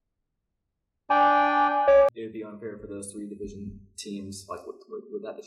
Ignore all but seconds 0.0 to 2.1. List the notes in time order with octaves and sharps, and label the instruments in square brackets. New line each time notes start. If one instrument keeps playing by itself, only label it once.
[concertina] D4 D5 G5 [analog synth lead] G#5
[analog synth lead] C#5 [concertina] D6